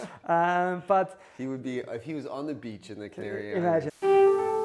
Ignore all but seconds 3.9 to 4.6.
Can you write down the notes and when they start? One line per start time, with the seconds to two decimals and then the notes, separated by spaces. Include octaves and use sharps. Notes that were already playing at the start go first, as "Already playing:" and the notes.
4.03 G4
4.15 G4
4.26 A4
4.38 A4